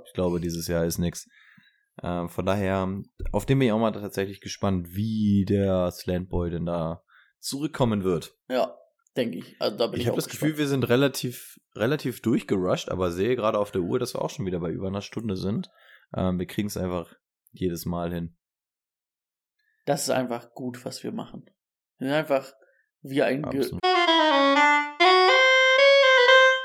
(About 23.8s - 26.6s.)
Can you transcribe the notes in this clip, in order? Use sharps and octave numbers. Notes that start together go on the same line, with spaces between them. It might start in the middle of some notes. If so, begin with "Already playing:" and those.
F#4
F4
E4
D#4
C#4
D4
F4
F#4
C5
C#5
C5
B4
C5